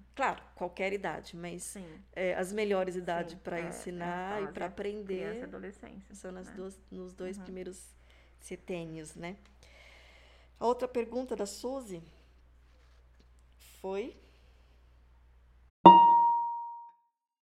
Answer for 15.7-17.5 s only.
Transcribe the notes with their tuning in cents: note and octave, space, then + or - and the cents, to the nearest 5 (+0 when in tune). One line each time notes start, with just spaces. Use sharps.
A#5 +15